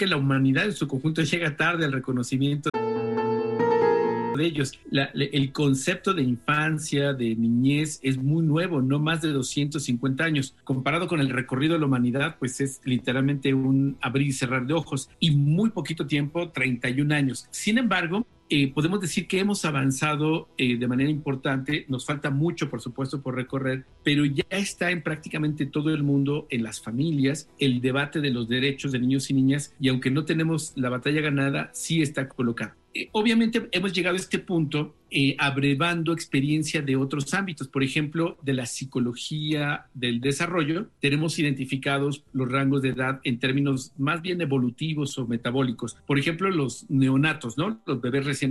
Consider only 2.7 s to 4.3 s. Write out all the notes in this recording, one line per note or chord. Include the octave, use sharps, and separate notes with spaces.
A#2 A4
A#2
A#2 A4
A#2
F3 A#4
A4
F3 G#4 A#4
A#2